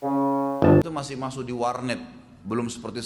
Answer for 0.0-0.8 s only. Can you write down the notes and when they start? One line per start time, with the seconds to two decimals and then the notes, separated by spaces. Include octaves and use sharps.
0.03 C#3
0.62 G1 A5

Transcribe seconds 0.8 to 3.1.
itu masih masuk di warnet, belum seperti